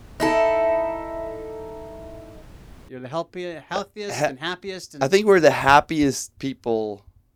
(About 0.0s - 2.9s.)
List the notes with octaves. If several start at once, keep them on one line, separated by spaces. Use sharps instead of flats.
D#4 E4 A4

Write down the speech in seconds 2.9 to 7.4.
You're the healthy, healthiest Ha- and happiest. And I think we're the happiest people